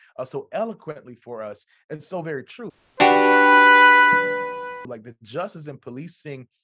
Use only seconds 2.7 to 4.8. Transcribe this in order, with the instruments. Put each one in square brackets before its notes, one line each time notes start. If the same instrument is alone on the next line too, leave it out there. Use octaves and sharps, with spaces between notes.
[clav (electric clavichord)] D4 F#4 G4 [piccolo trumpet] B4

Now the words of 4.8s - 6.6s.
Like the justice and policing,